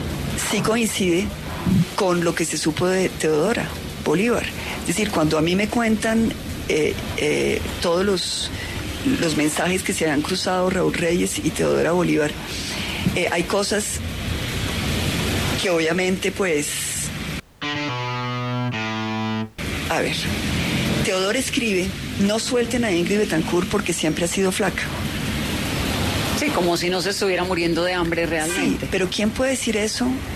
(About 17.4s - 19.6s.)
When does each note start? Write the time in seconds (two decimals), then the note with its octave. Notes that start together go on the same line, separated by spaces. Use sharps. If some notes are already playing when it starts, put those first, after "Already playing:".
17.63 D3
17.75 D3
17.88 B2
18.73 A2